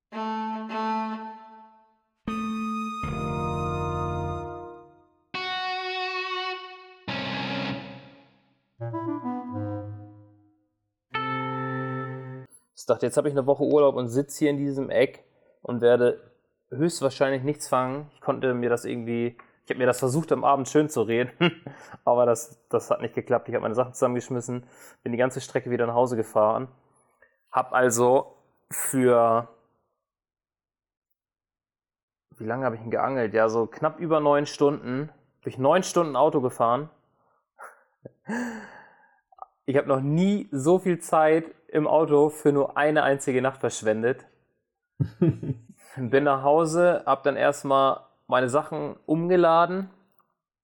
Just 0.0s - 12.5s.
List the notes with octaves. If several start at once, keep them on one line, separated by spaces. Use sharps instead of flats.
A3
A3
A3 D#6
F1 D2 D#4 F4 A#4
F#4
C2 C#4
A#2
E4
D4
B3
G#2
C3 A4